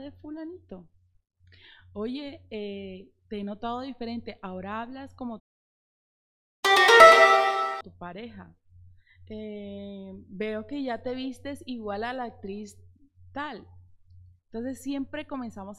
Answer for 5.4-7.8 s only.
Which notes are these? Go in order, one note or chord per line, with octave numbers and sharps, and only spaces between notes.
G4
F#4
A#4
E5
G4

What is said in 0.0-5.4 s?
de fulanito. Oye, eh, te he notado diferente, ahora hablas como